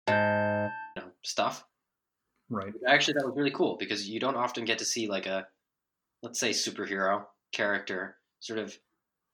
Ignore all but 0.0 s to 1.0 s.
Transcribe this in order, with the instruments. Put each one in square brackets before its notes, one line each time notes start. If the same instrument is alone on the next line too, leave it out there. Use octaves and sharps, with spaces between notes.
[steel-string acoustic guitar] G#2 [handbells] A5 G6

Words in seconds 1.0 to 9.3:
know, stuff. right Actually, that was really cool because you don't often get to see like a, let's say, superhero character sort of,